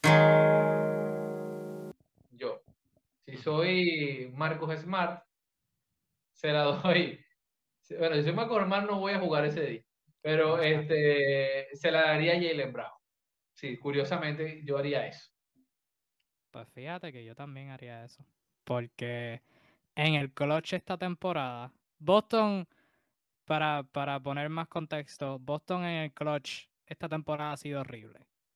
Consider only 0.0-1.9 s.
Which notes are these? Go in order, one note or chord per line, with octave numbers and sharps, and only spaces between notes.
D#3 F#3 G#3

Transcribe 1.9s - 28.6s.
yo, si soy Marcos Smart, se la doy. Bueno, si soy Marcos Smart no voy a jugar ese día. Pero este, se la daría a Jalen Brown. Sí, curiosamente yo haría eso. Pues fíjate que yo también haría eso. Porque en el clutch esta temporada Boston, para, para poner más contexto, Boston en el clutch esta temporada ha sido horrible.